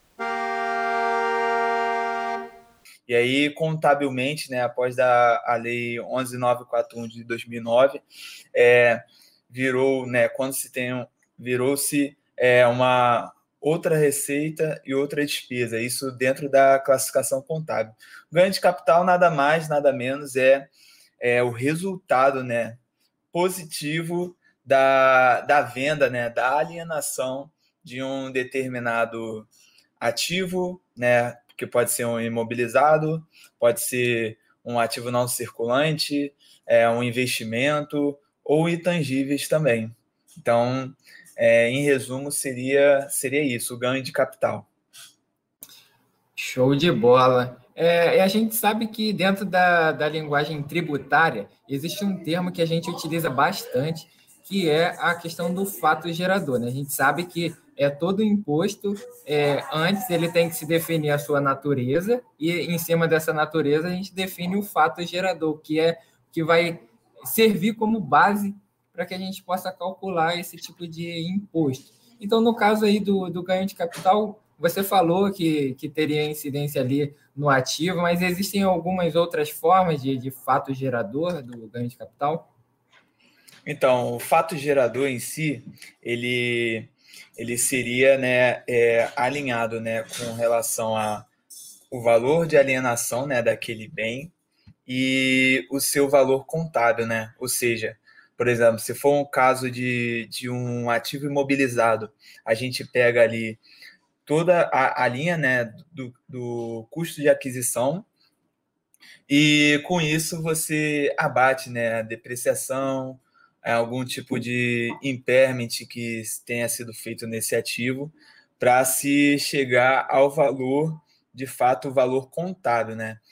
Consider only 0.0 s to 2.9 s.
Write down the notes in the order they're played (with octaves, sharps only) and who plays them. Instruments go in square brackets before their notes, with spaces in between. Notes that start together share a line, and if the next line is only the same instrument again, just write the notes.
[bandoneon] A#3 G4 A#4 F5